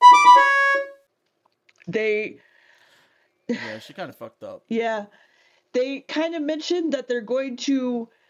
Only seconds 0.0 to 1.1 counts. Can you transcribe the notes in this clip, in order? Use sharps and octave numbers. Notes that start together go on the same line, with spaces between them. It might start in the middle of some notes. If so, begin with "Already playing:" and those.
B5
D6
B5
C#5